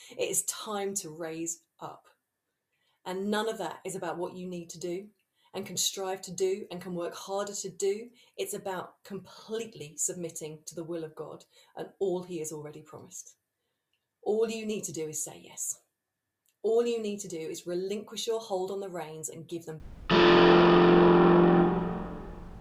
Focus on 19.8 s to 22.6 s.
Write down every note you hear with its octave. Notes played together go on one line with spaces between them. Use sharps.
F3 G3 A3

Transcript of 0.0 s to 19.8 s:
It is time to raise up. And none of that is about what you need to do and can strive to do and can work harder to do. It's about completely submitting to the will of God and all He has already promised. All you need to do is say yes. All you need to do is relinquish your hold on the reins and give them